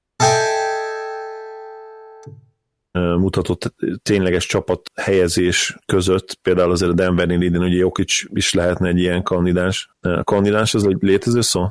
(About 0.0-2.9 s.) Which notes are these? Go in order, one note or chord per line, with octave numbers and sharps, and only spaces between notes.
A4 D#5 E5 G5 G#5